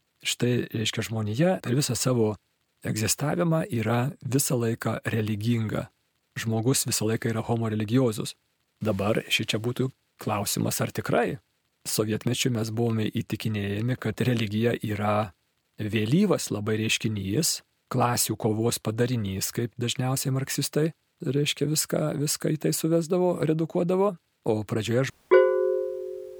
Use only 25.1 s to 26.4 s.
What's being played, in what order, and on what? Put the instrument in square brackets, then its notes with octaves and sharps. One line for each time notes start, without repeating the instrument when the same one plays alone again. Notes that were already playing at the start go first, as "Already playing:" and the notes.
[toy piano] F#4 G#4 C5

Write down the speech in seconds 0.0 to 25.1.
Štai, reiškia, žmonija per visą savo egzistavimą yra visą laiką religinga žmogus visą laiką yra homo religiozus. Dabar ši čia būtų klausimas, ar tikrai sovietmečiu mes buvome įtikinėjami, kad religija yra vėlyvas labai reiškinys, klasių kovos padarinys, kaip dažniausiai marksistai, reiškia viską, viską į tai suvesdavo, redukuodavo, o pradžioje